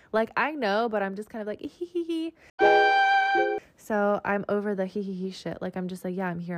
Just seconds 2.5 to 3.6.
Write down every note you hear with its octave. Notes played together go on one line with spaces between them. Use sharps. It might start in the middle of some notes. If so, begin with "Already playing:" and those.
F4 G#4 B4 D#5 G5 G#5
F4 G#4 C5